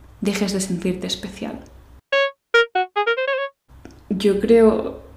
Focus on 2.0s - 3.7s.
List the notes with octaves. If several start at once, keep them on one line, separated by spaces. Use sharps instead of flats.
C#5
A#4
F#4
G#4
A#4
C5
C#5
C5
C#5